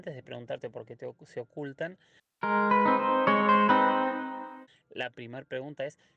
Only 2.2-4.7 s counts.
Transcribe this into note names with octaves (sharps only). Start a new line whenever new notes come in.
G#3 A#4
B4
C4 D#4
C5
G#3 C#5
C5
C4 D#4 B4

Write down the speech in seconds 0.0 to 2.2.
antes de preguntarte por qué se ocultan,